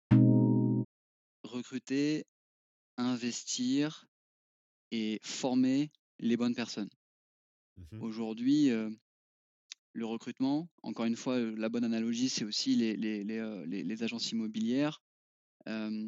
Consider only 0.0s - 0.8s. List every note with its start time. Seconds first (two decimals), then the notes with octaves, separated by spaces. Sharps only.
0.11 B2 G#3 C4 D#4